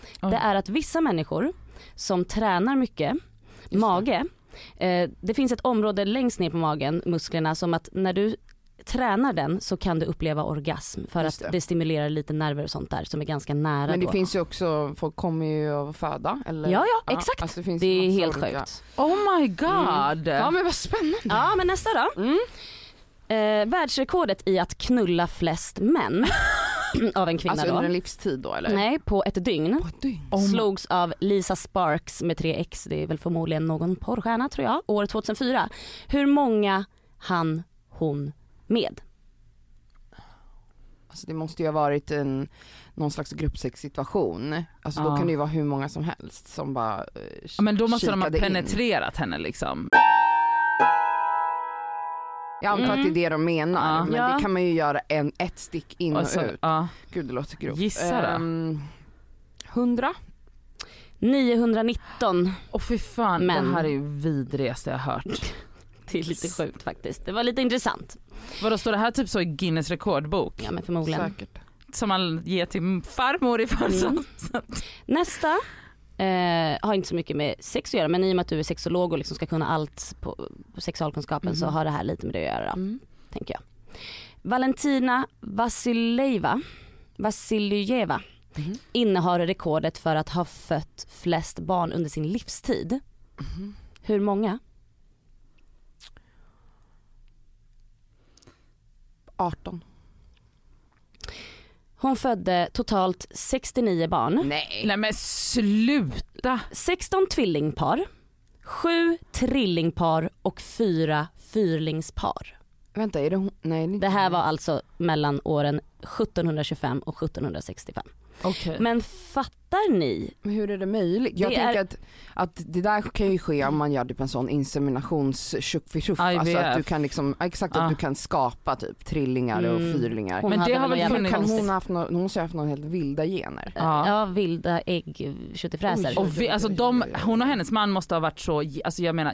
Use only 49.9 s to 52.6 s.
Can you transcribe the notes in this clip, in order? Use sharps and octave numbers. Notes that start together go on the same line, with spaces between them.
G5 A5 A#5
B4 E5 G#5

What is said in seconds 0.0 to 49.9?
Det är att vissa människor som tränar mycket. Mage, eh, det finns ett område längst ner på magen, musklerna, som att när du tränar den så kan du uppleva orgasm för Just att det. det stimulerar lite nerver och sånt där som är ganska nära Men det då. finns ju också, folk kommer ju av att föda eller? Ja, ja, exakt. alltså det, finns det är helt olika- sjukt. Oh my god. Ja men vad spännande. Ja men nästa då. Mm. Eh, världsrekordet i att knulla flest män av en kvinna Alltså då. under en livstid då eller? Nej, på ett dygn. På ett dygn. slogs av Lisa Sparks med 3x, det är väl förmodligen någon porrstjärna tror jag, år 2004. Hur många han hon med? Alltså det måste ju ha varit en, någon slags gruppsexsituation. Alltså då Ja. kan det ju vara hur många som helst som bara eh, Ja, men då måste de ha kikade in. penetrerat henne liksom.